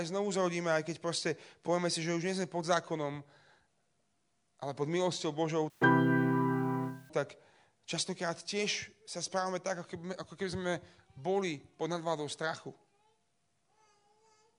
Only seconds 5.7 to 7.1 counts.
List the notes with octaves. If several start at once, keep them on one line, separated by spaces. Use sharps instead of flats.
C3 E3 G4 B5 G6